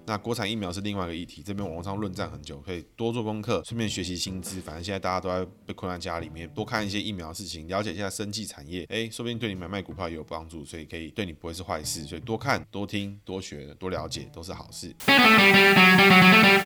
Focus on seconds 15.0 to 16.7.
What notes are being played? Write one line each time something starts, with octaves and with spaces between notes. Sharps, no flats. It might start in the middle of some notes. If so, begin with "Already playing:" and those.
C#4
B3
A3
G3
G3
F#3
G3
F#3
F#3
A3
G3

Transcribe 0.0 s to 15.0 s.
那国产疫苗是另外一个议题。这边网络上论战很久，可以多做功课，顺便学习新知。反正现在大家都在被困在家里面，多看一些疫苗的事情，了解一下生技产业，哎，说不定对你买卖股票也有帮助，所以可以对你不会是坏事。所以多看、多听、多学、多了解都是好事。